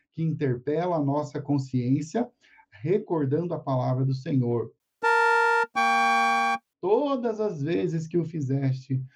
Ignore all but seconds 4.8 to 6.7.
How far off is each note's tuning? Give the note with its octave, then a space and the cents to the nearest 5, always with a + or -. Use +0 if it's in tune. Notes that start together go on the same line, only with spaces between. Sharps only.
A#4 +0 A5 +15
A#3 +0 G5 +20 C#6 +35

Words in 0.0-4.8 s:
que interpela a nossa consciência recordando a palavra do Senhor.